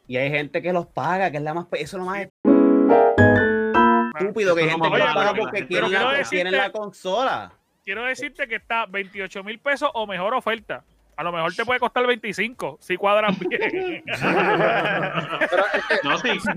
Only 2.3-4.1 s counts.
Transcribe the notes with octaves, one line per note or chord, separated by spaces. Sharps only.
G#3 B3 C#4 E4
G#4 A#4 D5 E5 F5 G5
G#1 B3 G#4 D#5 G#6
A3 F#6 A6
A#3 F4 B5 E6 G6 E7